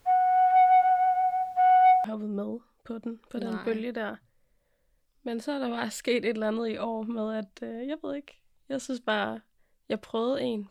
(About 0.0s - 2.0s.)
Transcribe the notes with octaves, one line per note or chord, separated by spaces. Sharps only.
F#5
F#5